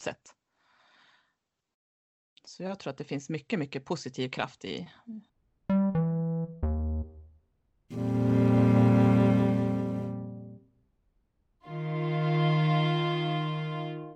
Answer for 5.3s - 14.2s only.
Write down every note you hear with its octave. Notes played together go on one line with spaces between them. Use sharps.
G3
E3
D#2
F2 A#2 G3
D#3 F4